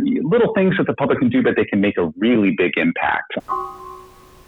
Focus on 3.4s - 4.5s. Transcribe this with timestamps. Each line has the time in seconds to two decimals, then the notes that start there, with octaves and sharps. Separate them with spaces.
3.48 F#4 G5 C6 C#6 D#6